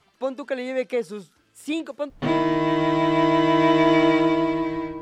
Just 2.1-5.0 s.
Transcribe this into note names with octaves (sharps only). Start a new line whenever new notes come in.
D#3 E4